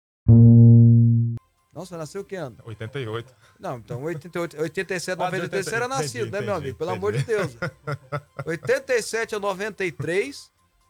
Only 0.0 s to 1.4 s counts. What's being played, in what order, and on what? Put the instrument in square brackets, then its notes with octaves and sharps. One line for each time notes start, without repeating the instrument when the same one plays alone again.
[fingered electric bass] A#2